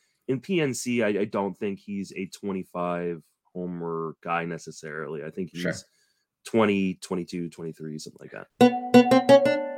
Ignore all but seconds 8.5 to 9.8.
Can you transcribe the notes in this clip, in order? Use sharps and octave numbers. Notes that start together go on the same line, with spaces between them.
B3
B3
C4
C#4
D4